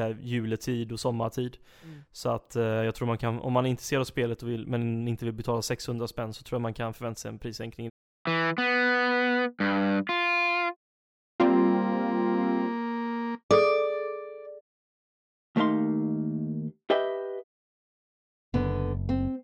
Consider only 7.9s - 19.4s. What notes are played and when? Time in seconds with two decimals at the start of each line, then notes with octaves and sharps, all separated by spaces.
8.27 E3
8.58 B3
9.60 G2
10.09 F4
11.40 G3 A#3 C4 F4
13.51 G#4 A4 D5 D6
15.56 D#2 A3 A#3 D#4 F5 C6
16.90 G4 B4 D#5 E5 G5
18.54 F#1 D3 B3
19.09 C4